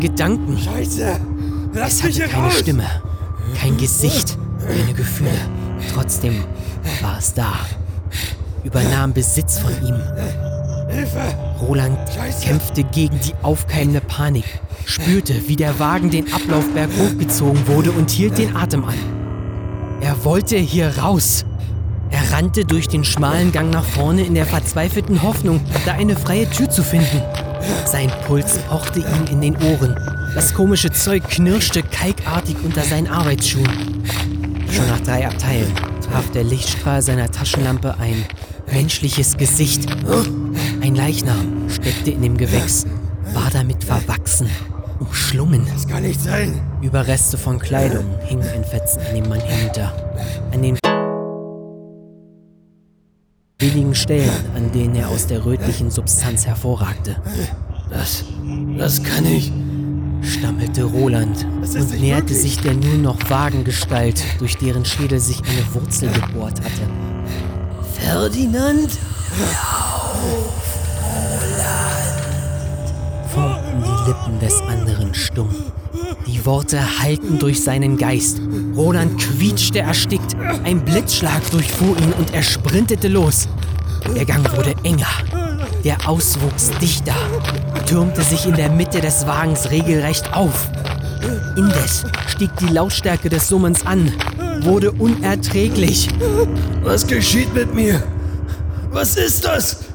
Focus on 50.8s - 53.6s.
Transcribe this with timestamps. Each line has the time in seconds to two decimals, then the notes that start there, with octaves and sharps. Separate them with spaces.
50.84 E3 G#3 C#5 F#5 A5 A#5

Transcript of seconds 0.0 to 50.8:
Gedanken. Scheiße! Lass es hatte keine raus. Stimme. Kein Gesicht. Keine Gefühle. Trotzdem war es da. Übernahm Besitz von ihm. Hilfe! Roland Scheiße. kämpfte gegen die aufkeimende Panik, spürte, wie der Wagen den Ablaufberg hochgezogen wurde und hielt den Atem an. Er wollte hier raus. Er rannte durch den schmalen Gang nach vorne in der verzweifelten Hoffnung, da eine freie Tür zu finden. Sein Puls pochte ihm in den Ohren. Das komische Zeug knirschte kalkartig unter seinen Arbeitsschuhen. Schon nach drei Abteilen traf der Lichtstrahl seiner Taschenlampe ein menschliches Gesicht. Ein Leichnam steckte in dem Gewächs, war damit verwachsen, umschlungen. Das kann nicht sein. Überreste von Kleidung hingen in Fetzen an dem Mann hinunter. An den